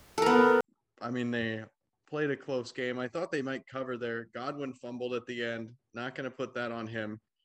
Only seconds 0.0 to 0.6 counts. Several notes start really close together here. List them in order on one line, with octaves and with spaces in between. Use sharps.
A4 A#4 B3